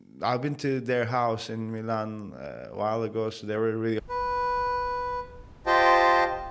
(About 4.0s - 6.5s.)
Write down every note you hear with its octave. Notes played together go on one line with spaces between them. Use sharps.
B4
F4 G4 C5 D#5 G5 A5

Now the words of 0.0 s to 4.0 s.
I've been to their house in Milan uh, a while ago, so they were really